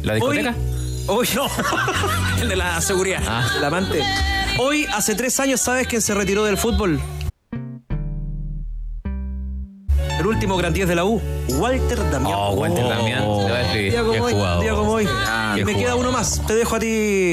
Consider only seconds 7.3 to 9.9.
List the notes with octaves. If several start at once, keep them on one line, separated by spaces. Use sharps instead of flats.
C3 A#3
D#1 D3 E3 G3
C2 G3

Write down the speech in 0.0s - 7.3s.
¿La discoteca? Hoy, no. El de la seguridad. Ah. El amante. Hoy, hace tres años, ¿sabes quién se retiró del fútbol?